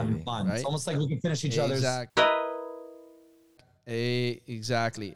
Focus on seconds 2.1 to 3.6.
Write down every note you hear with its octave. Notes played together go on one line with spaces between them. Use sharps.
E4 A#4 B4 D#5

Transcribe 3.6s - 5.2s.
Exact, eh, exactly.